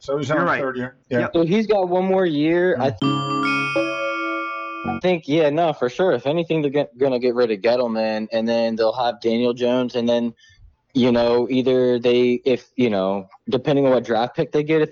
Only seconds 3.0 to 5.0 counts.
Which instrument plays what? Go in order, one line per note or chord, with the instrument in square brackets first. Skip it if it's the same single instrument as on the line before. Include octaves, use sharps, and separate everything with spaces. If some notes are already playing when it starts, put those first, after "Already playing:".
[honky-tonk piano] G#2 C#3 [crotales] D6 G7
[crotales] D6
F6 C#7 D#7
[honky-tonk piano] E4 C#5 E5
F#1 F#5